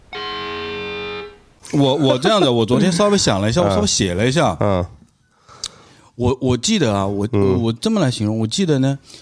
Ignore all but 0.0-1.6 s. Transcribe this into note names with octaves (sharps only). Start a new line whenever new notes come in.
G#4 F#5